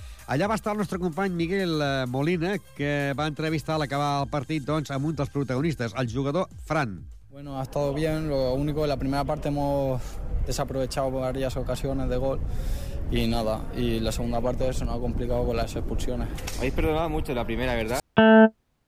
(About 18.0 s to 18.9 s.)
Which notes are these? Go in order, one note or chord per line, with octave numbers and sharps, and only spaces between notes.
A3